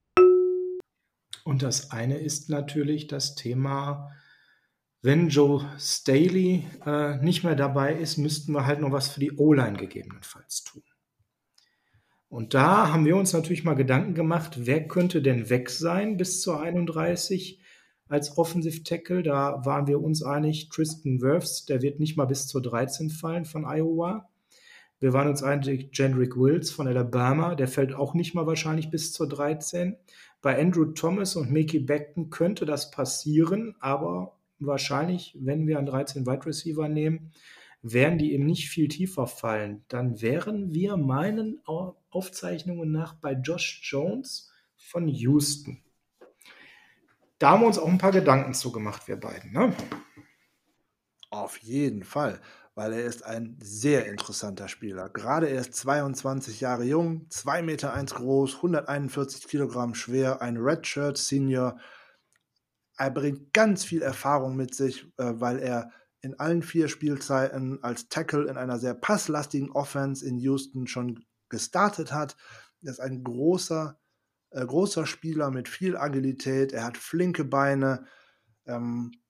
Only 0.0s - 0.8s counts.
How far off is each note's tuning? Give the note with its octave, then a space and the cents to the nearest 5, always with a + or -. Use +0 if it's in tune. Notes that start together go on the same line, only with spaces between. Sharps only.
F#4 -25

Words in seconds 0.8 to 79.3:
Und das eine ist natürlich das Thema, wenn Joe Staley äh, nicht mehr dabei ist, müssten wir halt noch was für die O-Line gegebenenfalls tun. Und da haben wir uns natürlich mal Gedanken gemacht, wer könnte denn weg sein bis zur 31 als Offensive Tackle. Da waren wir uns einig, Tristan Wirfs, der wird nicht mal bis zur 13 fallen von Iowa. Wir waren uns einig, Jendrick Wills von Alabama, der fällt auch nicht mal wahrscheinlich bis zur 13. Bei Andrew Thomas und Mickey Beckton könnte das passieren, aber wahrscheinlich, wenn wir einen 13 Wide Receiver nehmen, werden die eben nicht viel tiefer fallen. Dann wären wir meinen Aufzeichnungen nach bei Josh Jones von Houston. Da haben wir uns auch ein paar Gedanken zugemacht, wir beiden. Ne? Auf jeden Fall, weil er ist ein sehr interessanter Spieler. Gerade er ist 22 Jahre jung, 2,1 Meter groß, 141 Kilogramm schwer, ein Redshirt Senior. Er bringt ganz viel Erfahrung mit sich, äh, weil er in allen vier Spielzeiten als Tackle in einer sehr passlastigen Offense in Houston schon gestartet hat. Er ist ein großer, äh, großer Spieler mit viel Agilität. Er hat flinke Beine. Ähm,